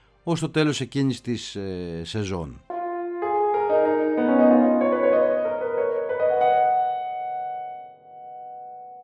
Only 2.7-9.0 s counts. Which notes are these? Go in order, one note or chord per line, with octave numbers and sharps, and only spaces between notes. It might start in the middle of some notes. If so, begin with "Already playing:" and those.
Already playing: F4
G#4
A#4
D#4
D#4
B3
C#4
D#4
F4
C#5
B4
C#5
D#5
A#4
B4
C#5
B4
D#5
F#5
F#5